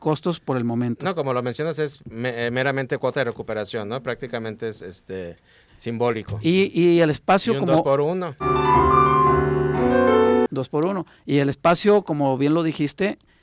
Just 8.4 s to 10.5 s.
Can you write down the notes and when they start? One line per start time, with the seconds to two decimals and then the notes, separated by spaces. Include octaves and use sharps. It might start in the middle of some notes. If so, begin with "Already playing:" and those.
Already playing: D2 C3 F#3 D6
8.55 A5
8.65 B5
8.72 D2 C3 F#3 C6
8.90 D6
9.06 C6
9.23 D2 C3 F#3
9.74 F#2 F#3 B3
9.90 C5
10.07 A4
10.23 F#3 B3